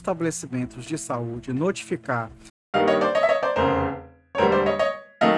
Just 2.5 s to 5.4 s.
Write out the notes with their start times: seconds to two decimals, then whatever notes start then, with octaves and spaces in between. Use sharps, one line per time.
2.74 G2 D#3 G3 A#3 D#5 F5
2.87 C#5 D#5
3.01 C5 D5
3.15 C#5 D#5
3.23 E5
3.29 C#5 D#5
3.43 C5 D5
3.56 F1 E2 C#3 A#4 C5
4.35 C#5
4.38 E1 D2 D3 G3 A#4 C5
4.52 C5 D5
4.66 C#5 D#5
4.79 C#5 D#5
5.21 D#3 F#3 A3 D#5 F5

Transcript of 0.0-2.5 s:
estabelecimentos de saúde notificar